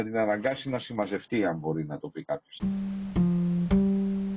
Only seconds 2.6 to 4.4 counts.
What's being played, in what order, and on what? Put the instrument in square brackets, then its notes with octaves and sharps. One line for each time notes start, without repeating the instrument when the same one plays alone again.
[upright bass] G3
F3
G3